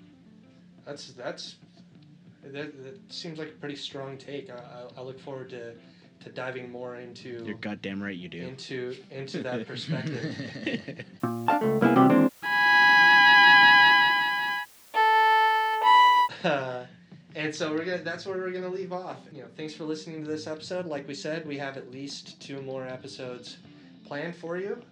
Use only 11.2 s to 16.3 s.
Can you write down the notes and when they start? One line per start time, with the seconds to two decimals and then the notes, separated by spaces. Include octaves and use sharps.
11.23 A#2
11.48 D4 D#5 F5 A5
11.61 C#2 A3
11.81 C2 A#3 B3 E4 G#4
11.96 D#2 C3 E3 G3 F#4 G4
12.10 D#2 E3 G#3 C4 D4
12.49 G#5 B5
14.95 A4
15.84 B5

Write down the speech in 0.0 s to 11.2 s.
That's that's that, that seems like a pretty strong take. I, I, I look forward to to diving more into you're goddamn right you do into into that perspective.